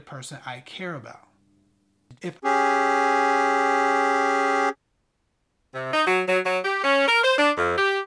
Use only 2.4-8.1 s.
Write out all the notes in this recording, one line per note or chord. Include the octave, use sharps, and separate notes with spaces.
C#4 G4 G#4
C3
D#4
F#3
F#3
F#3
G4
C#4
A#4
C5
D4
F2
G4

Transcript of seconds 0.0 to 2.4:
person I care about. If